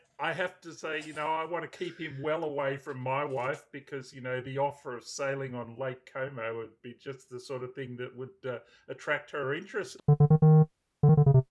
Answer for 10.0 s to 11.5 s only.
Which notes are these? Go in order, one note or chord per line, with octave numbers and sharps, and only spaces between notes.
D3
D3
D#3
D#3
D3
D#3
D3
C#3
C3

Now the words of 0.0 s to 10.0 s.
I have to say, you know, I want to keep him well away from my wife because, you know, the offer of sailing on Lake Como would be just the sort of thing that would uh, attract her interest.